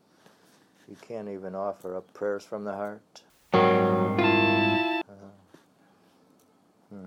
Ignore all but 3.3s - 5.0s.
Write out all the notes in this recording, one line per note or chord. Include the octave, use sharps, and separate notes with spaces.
G#2 D#3 F#3 G3 C4
E4 F4 A5